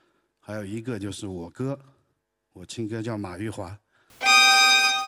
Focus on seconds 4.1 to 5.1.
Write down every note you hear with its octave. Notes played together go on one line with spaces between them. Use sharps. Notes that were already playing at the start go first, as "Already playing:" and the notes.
G5 D#6